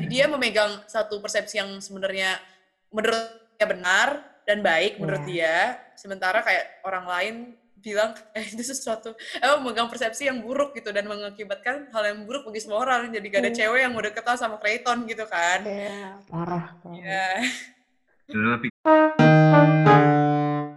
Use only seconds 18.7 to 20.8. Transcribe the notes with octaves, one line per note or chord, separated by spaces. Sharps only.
D#4
D#3
D4
D3 G#4